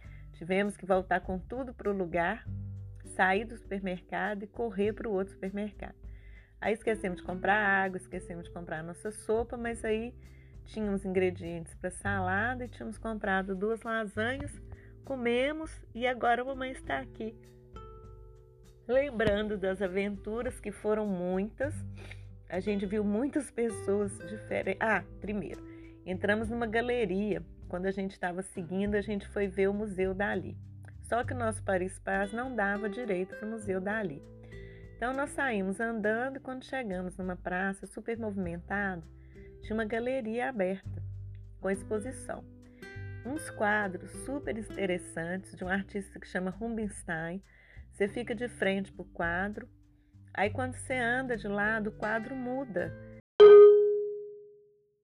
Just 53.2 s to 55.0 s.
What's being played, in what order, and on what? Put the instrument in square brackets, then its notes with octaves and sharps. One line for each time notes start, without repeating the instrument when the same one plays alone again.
[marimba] G#4